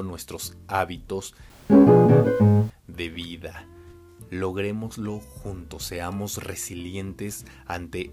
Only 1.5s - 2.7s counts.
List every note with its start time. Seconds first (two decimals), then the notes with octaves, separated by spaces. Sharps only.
1.70 G#3 C#4 G4 B4
1.86 B2 F3 D4 F4 G#4
2.08 B2 D#3 G#4 D5
2.24 B4 C5
2.40 G#2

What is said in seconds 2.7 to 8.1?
de vida. Logrémoslo juntos, seamos resilientes ante